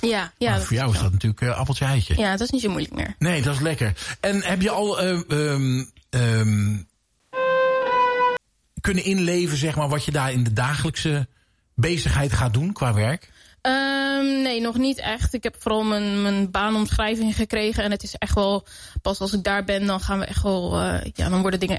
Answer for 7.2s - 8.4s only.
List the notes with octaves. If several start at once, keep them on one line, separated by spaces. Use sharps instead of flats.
C5
B4